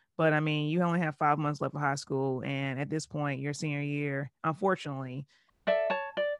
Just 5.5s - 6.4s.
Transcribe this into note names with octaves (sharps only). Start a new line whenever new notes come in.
A4 D5 E5
C#5 A5
D5